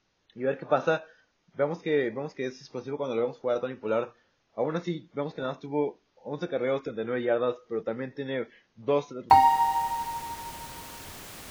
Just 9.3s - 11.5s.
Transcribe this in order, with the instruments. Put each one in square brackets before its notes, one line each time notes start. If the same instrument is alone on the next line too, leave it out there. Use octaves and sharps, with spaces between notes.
[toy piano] G5 [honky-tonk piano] A#5